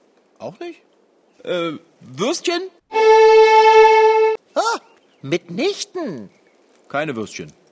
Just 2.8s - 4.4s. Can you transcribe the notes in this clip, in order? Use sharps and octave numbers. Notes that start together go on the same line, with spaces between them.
A4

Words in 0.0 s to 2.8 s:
Auch nicht? Äh, Würstchen?